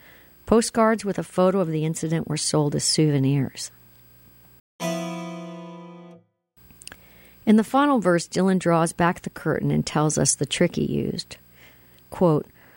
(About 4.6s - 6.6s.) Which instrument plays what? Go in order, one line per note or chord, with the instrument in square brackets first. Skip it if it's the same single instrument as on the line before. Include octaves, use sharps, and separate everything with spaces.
[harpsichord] F3 B3 E4 B4 E5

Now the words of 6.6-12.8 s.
In the final verse, Dylan draws back the curtain and tells us the trick he used. Quote,